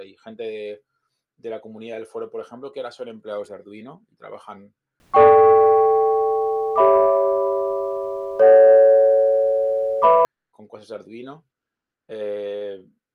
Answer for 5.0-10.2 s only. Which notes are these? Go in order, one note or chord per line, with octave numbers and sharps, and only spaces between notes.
A4 D5 G5 C#6
G4 C#5 E5 B5 D6
A4 C#5 F#5
B4 E5 B5 D6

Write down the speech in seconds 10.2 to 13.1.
con cosas de Arduino eh,